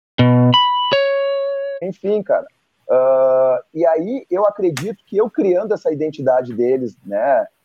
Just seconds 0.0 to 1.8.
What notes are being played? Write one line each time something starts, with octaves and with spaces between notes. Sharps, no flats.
B2
B5
C#5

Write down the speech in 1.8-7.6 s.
enfim, cara. Uh, e aí eu acredito que eu criando essa identidade deles, né?